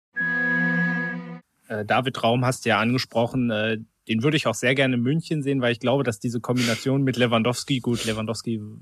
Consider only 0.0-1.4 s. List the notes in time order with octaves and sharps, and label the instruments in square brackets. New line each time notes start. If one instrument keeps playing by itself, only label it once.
[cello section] F3 B3 [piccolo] G#6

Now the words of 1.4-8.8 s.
Äh, David Raum hast du ja angesprochen. Äh, den würde ich auch sehr gerne in München sehen, weil ich glaube, dass diese Kombination mit Lewandowski, gut, Lewandowski